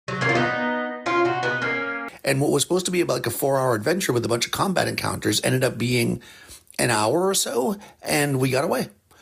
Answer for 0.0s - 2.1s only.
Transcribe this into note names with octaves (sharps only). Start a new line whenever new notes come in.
F#3
A#3 C#4
F4
B3 D#4
C#4 F4
D#4 F#4
B3 D#4
A#3 C#4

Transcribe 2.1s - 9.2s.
And what was supposed to be about like a four hour adventure with a bunch of combat encounters ended up being an hour or so, and we got away.